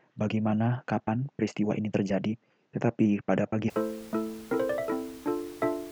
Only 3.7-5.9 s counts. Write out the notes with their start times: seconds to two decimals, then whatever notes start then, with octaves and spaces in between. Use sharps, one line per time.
3.76 A3 E4 A4 C5
4.13 A3 E4 A4
4.51 C4 E4 A4 A#4
4.60 C5
4.69 D5
4.78 E5
4.88 C4 E4 A4
5.26 D4 F4 A4
5.62 D4 F4 A4 E5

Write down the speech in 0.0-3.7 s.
bagaimana, kapan peristiwa ini terjadi. Tetapi pada pagi